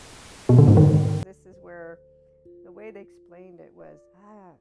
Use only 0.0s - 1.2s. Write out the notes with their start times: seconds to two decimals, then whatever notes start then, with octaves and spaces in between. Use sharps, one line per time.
0.49 B2
0.59 D3
0.68 G#2
0.77 D#3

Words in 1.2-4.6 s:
this is where the way they explained it was ah,